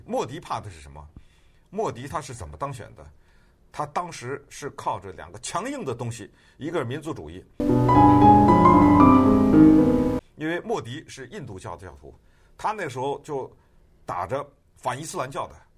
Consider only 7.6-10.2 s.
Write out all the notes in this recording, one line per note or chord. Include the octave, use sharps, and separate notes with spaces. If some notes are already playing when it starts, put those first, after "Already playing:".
Already playing: B3 D4
B2
B5
G2 G#5
G#3 G#5
F3 B5
C6
G2
B5
C3 D6
G#3
D#3
B3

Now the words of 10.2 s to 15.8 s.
因为莫迪是印度教的教徒，他那时候就打着反伊斯兰教的。